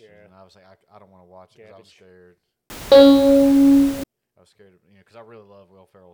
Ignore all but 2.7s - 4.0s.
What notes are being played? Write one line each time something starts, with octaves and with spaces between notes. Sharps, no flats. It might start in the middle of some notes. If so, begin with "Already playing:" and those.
C#4